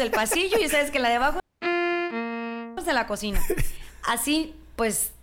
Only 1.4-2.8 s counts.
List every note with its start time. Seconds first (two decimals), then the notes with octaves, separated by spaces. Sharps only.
1.62 F4
2.13 A#3